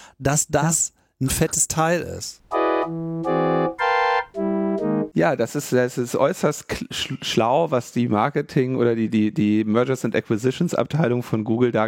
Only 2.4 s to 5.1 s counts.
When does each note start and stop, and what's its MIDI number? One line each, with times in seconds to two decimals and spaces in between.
2.53 2.82 64
2.53 2.82 66
2.53 2.82 68
2.53 2.82 71
2.53 2.82 74
2.53 2.82 75
2.85 3.21 52
3.26 3.65 52
3.26 3.65 60
3.26 3.65 66
3.26 3.65 68
3.26 3.65 74
3.79 4.19 70
3.79 4.19 71
3.79 4.19 77
3.79 4.19 79
3.79 4.19 81
3.79 4.19 84
4.36 4.75 55
4.36 4.75 64
4.80 5.01 51
4.80 5.01 56
4.80 5.01 58
4.80 5.01 63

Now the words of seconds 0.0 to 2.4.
dass das ein fettes Teil ist.